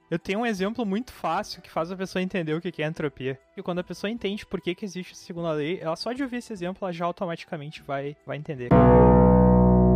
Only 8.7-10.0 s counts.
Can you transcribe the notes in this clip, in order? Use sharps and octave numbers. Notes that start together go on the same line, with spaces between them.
B1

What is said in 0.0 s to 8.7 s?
Eu tenho um exemplo muito fácil que faz a pessoa entender o que que é entropia. E quando a pessoa entende por que, que existe a segunda lei, ela só de ouvir esse exemplo, ela já automaticamente vai, vai entender.